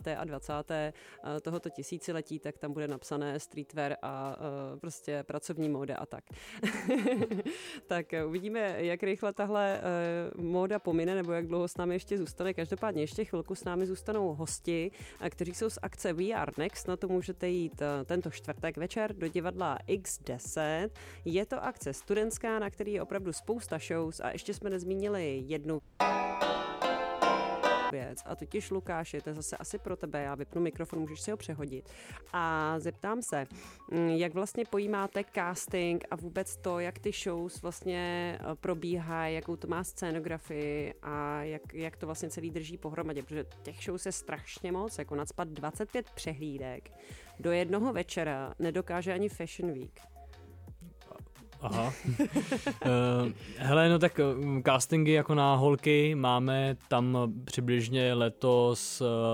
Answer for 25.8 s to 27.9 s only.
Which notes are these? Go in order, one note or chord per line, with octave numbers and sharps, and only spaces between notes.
G3 B3 E4 G#4
E3 A3 D4 F#4
C4 F4 A4 C5
E3 G3 C4 F4 A#4
B3 E4 G4 B4 D5